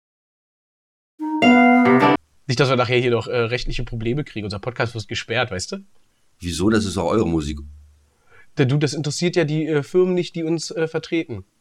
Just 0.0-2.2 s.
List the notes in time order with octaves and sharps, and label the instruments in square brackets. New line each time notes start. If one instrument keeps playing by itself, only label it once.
[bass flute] D#4
[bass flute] B3 [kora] F5
[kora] C3
[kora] D3 D4 E4 [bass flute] B4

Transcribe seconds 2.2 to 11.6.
Nicht, dass wir nachher hier noch äh, rechtliche Probleme kriegen. Unser Podcast wird gesperrt, weißt du? Wieso? Das ist auch eure Musik. Der, du, das interessiert ja die äh, Firmen nicht, die uns äh, vertreten.